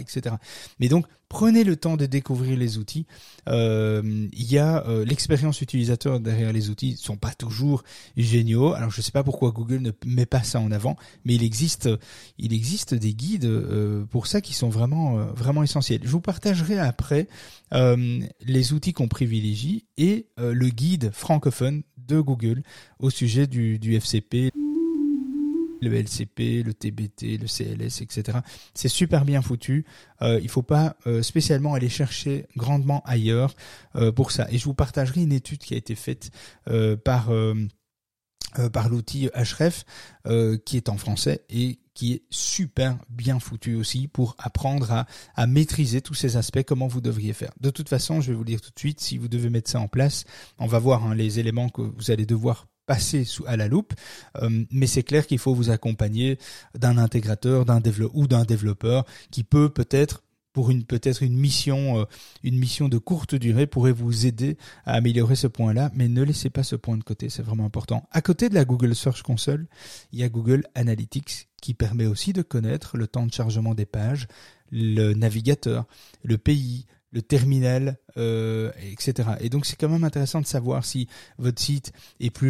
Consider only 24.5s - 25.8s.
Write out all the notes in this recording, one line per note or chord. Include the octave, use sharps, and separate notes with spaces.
D4
E4
D4
C4
D4
E4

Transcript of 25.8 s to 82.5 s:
le LCP, le TBT, le CLS, etc. C'est super bien foutu. Euh, il faut pas euh, spécialement aller chercher grandement ailleurs euh, pour ça. Et je vous partagerai une étude qui a été faite euh, par euh, par l'outil Href euh, qui est en français et qui est super bien foutu aussi pour apprendre à, à maîtriser tous ces aspects, comment vous devriez faire. De toute façon, je vais vous dire tout de suite, si vous devez mettre ça en place, on va voir hein, les éléments que vous allez devoir passer sous à la loupe, Euh, mais c'est clair qu'il faut vous accompagner d'un intégrateur, d'un développeur ou d'un développeur qui peut peut-être pour une peut-être une mission euh, une mission de courte durée pourrait vous aider à améliorer ce point-là, mais ne laissez pas ce point de côté, c'est vraiment important. À côté de la Google Search Console, il y a Google Analytics qui permet aussi de connaître le temps de chargement des pages, le navigateur, le pays, le terminal, euh, etc. Et donc c'est quand même intéressant de savoir si votre site est plus